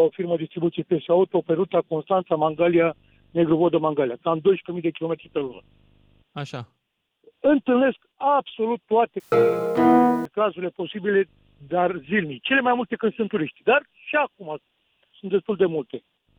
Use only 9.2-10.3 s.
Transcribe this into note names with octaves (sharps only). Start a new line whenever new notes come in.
F3 G#3 A#4 F5
E3 B3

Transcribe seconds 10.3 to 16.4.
cazurile posibile, dar zilnic. Cele mai multe când sunt turiști. Dar și acum sunt destul de multe.